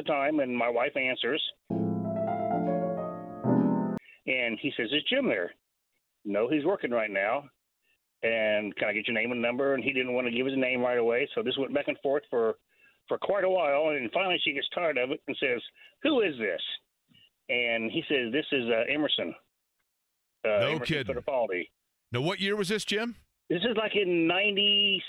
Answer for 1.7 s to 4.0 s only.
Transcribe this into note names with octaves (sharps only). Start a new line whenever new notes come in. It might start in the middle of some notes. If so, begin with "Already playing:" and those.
Already playing: A2 F3 G#3 C4 F5
E5
E5
F5
E5
F3 A3 D4 F5
C#5
C#5
D#5
C3 F3 G#3 B3 D4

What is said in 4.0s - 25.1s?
and he says, "Is Jim there?" No, he's working right now. And can I get your name and number? And he didn't want to give his name right away, so this went back and forth for for quite a while. And finally, she gets tired of it and says, "Who is this?" And he says, "This is uh, Emerson." Uh, No Emerson kidding. Fittipaldi. Now, what year was this, Jim? This is like in ninety